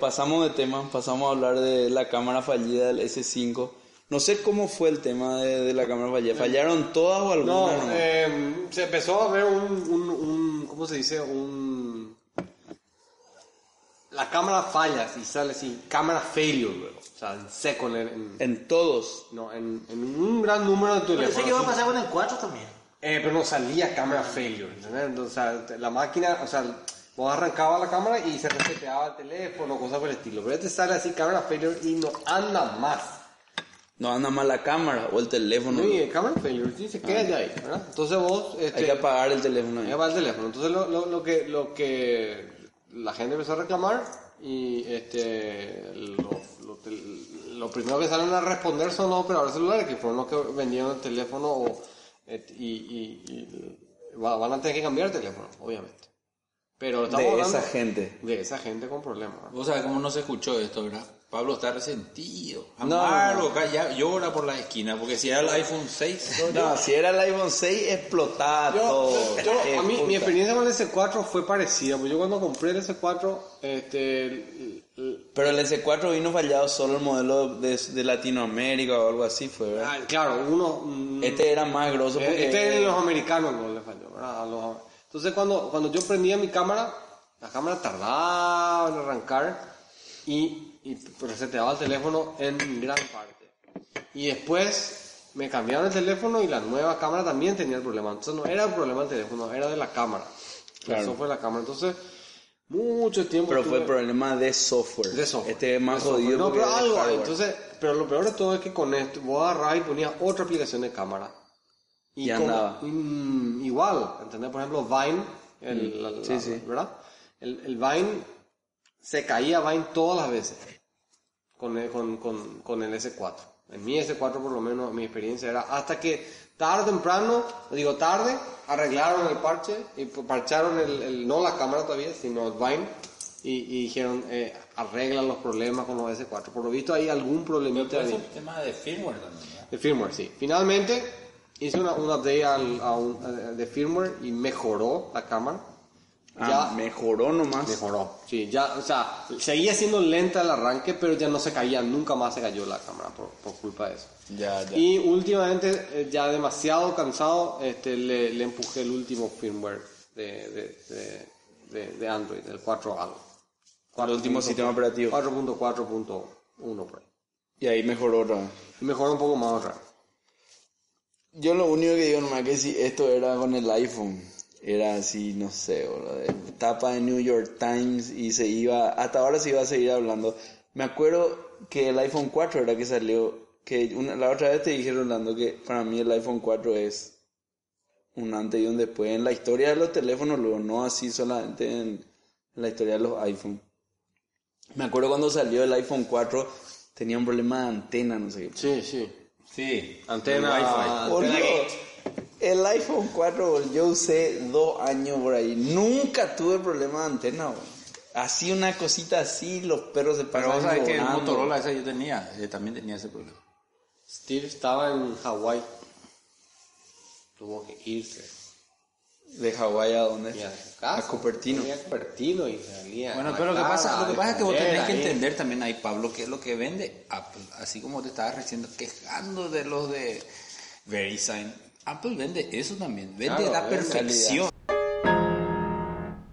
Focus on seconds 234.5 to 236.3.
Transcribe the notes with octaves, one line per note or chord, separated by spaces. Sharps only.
G#4 D5
E1 F3 G#3 A#5 G#6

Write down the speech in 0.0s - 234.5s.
Pasamos de tema, pasamos a hablar de la cámara fallida del S5. No sé cómo fue el tema de, de la cámara fallida. ¿Fallaron todas o alguna? No, eh, se empezó a ver un, un, un, ¿cómo se dice? Un... La cámara falla, y sale así, cámara failure, luego. o sea, en seco, en, en- En todos. no, en, en un gran número de teléfonos. Pensé que iba a pasar con el 4 también. Eh, pero no salía cámara failure, ¿entendés? Entonces, o sea, la máquina, o sea, vos arrancaba la cámara y se reseteaba el teléfono, cosas por el estilo. Pero este sale así, cámara failure y no anda más. No anda mal la cámara o el teléfono. No, y el cámara failure sí se queda ya ahí, ¿verdad? Entonces vos... Este, Hay que apagar el teléfono. ahí. Ahí va el teléfono. Entonces lo, lo, lo que lo que la gente empezó a reclamar y este lo, lo, lo primero que salen a responder son los operadores celulares que fueron los que vendieron el teléfono o, et- y, y- y va- van a tener que cambiar el teléfono, obviamente. Pero estamos De esa gente. de esa gente con problemas. Vos sabés cómo no se escuchó esto, ¿verdad? Pablo está resentido. No, Amargo, no, ya llora por la esquina, porque si era el iPhone 6, No, si era el iPhone 6 explotaba todo. Yo, yo- a mí, puta. mi experiencia con el S4 fue parecida, porque yo cuando compré el S4, este, el- el- Pero el S4 vino fallado solo el modelo de, de Latinoamérica o algo así fue, ¿verdad? ah, claro, uno, mm, Este era más grosso porque... Este es los americanos no le falló, ¿verdad? A los- entonces cuando, cuando yo prendía mi cámara, la cámara tardaba en arrancar y, y reseteaba el teléfono en gran parte. Y después me cambiaron el teléfono y la nueva cámara también tenía el problema. Entonces no era el problema del teléfono, era de la cámara. Claro. Eso fue la cámara. Entonces, mucho tiempo. Pero fue tuve- problema de software. de software. Este es más De software. jodido No, pero algo. Entonces, pero lo peor de todo es que con esto, vos agarrabas y ponías otra aplicación de cámara. Y como- andaba. mm, igual, ¿entendés? Por ejemplo, Vine, el, la- la- Mm. Sí, sí. ¿verdad? El, el Vine, se caía Vine todas las veces con el, con, con, con el S4. En mi S4 por lo menos mi experiencia era hasta que tarde o temprano, digo tarde, arreglaron el parche y parcharon el, el- no la cámara todavía, sino el Vine y, y dijeron eh, arreglan los problemas con los S4. Por lo visto hay algún problemita es ahí. un tema de firmware también. ¿verdad? De firmware, sí. Finalmente hice una, un update al, a un- eh, de firmware y mejoró la cámara. Ah, ya mejoró nomás. mejoró. Sí, ya, o sea, seguía siendo lenta el arranque, pero ya no se caía, nunca más se cayó la cámara por, por culpa de eso. Ya, ya. Y últimamente, eh, ya demasiado cansado, este, le, le empujé el último firmware de, de, de, de, Android, el 4 algo. El último sistema operativo. 4.4.1 por ahí. Y ahí mejoró otra mejoró un poco más otra vez. Yo lo único que digo nomás que si esto era con el iPhone, era así, no sé, boludo, de tapa de New York Times y se iba, hasta ahora se iba a seguir hablando. Me acuerdo que el iPhone 4 era que salió, que una, la otra vez te dije Rolando que para mí el iPhone 4 es un antes y un después en la historia de los teléfonos, luego no así solamente en, en la historia de los iPhone. Me acuerdo cuando salió el iPhone 4 tenía un problema de antena, no sé qué. Sí, sí. Sí, Antena- el Wi-Fi. El iPhone 4 boludo, yo usé dos años por ahí. Nunca tuve problema de antena. Así una cosita así, los perros se Pero pasan vos sabés que el volando. Motorola ese yo tenía, eh, también tenía ese problema. Steve estaba en Hawái. Tuvo que irse. ¿De Hawái a dónde? Y a su casa. A Cupertino. A Cupertino y salía. Bueno, pero lo que pasa, lo que pasa es que vos tenés que entender también ahí, Pablo, que es lo que vende Apple. Así como te estabas recién quejando de los de VeriSign. Apple vende eso también, vende Claro, la perfección.